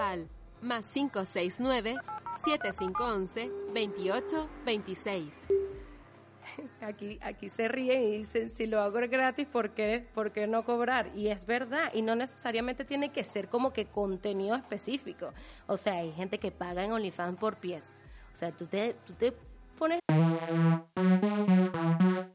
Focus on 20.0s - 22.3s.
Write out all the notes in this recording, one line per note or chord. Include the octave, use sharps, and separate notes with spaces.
D#3
E3
F#3
G#3
F#3
E3
F#3